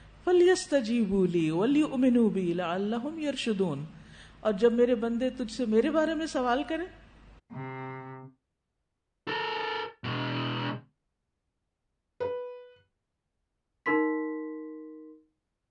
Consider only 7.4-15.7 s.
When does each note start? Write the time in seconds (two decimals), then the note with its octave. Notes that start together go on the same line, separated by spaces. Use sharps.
7.52 C3
9.28 A4 A#4
10.04 B2 G#3
12.20 B4
13.86 D#4 A#4 C6 B6